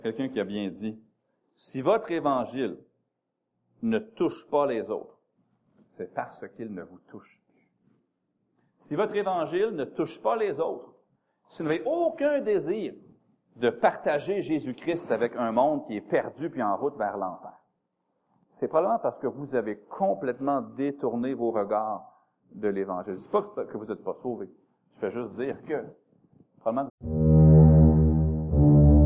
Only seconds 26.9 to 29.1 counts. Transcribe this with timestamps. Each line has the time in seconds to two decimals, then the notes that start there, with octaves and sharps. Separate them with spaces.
27.04 D#2
28.50 D2